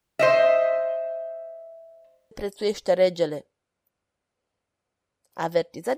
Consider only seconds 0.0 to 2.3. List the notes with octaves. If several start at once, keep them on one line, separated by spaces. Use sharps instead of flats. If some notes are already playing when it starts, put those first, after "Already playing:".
C5 D#5 E5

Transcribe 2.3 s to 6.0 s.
prețuiește regele. Avertizat